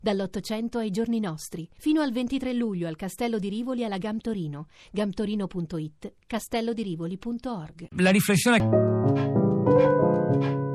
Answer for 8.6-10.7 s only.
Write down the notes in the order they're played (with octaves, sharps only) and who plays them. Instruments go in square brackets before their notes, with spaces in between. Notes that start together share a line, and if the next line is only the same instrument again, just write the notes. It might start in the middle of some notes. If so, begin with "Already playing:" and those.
Already playing: [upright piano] A2
F#3 D#5
C#3
E3 G3
D3 B4
C5
B4
F3 G#3
C#3